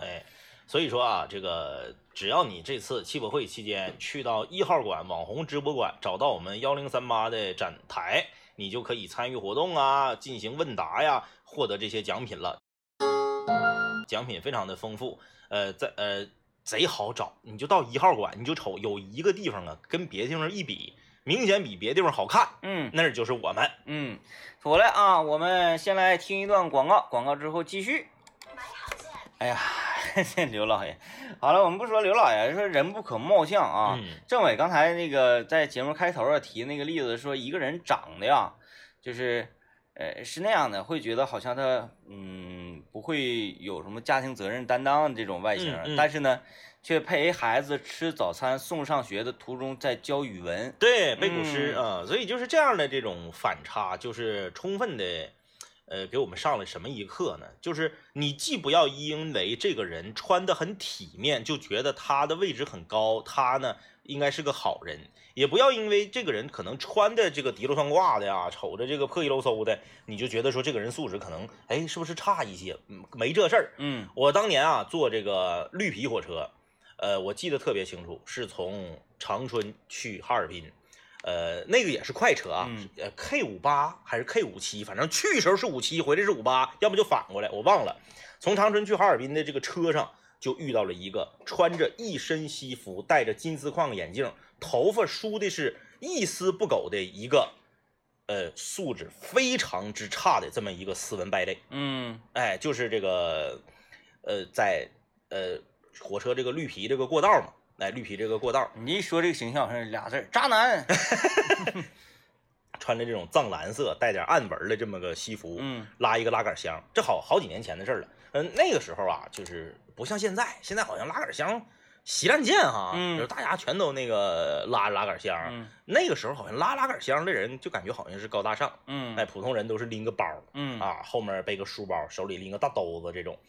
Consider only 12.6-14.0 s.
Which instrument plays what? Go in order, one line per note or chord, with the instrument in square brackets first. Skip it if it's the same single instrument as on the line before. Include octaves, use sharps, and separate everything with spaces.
[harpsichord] C#4 G#4
[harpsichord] A1 [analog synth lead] F5
[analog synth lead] F6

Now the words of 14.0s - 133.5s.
奖品非常的丰富，呃，在呃贼好找，你就到一号馆，你就瞅有一个地方啊，跟别地方一比，明显比别地方好看，嗯那就是我们。嗯，妥了啊，我们先来听一段广告，广告之后继续。哎呀，这刘老爷，好了，我们不说刘老爷，说人不可貌相啊。嗯政委刚才那个在节目开头啊提那个例子，说一个人长得呀，就是呃，是那样的，会觉得好像他嗯不会有什么家庭责任担当这种外形，嗯嗯但是呢，却陪孩子吃早餐、送上学的途中在教语文。对，背古诗嗯啊、所以就是这样的这种反差，就是充分的，呃，给我们上了什么一课呢？就是你既不要因为这个人穿的很体面，就觉得他的位置很高，他呢应该是个好人，也不要因为这个人可能穿的这个滴溜算挂的呀，瞅着这个破衣漏嗖的，你就觉得说这个人素质可能，哎，是不是差一些？嗯，没这事儿。嗯我当年啊坐这个绿皮火车，呃，我记得特别清楚，是从长春去哈尔滨，呃，那个也是快车啊，嗯呃，K 五八还是 K 五七，反正去时候是五七，回来是五八，要么就反过来，我忘了。从长春去哈尔滨的这个车上，就遇到了一个穿着一身西服、戴着金丝框眼镜、头发梳的是一丝不苟的一个，呃，素质非常之差的这么一个斯文败类。嗯哎，就是这个，呃，在呃火车这个绿皮这个过道嘛，哎，绿皮这个过道，你一说这个形象，好像是俩字儿渣男。穿着这种藏蓝色带点暗纹的这么个西服，嗯拉一个拉杆箱，这好好几年前的事儿了。嗯、那个时候啊，就是不像现在，现在好像拉杆箱稀烂见哈，嗯就是大家全都那个拉拉杆箱。嗯那个时候好像拉拉杆箱的人就感觉好像是高大上，嗯哎，普通人都是拎个包嗯，啊，后面背个书包，手里拎个大兜子这种。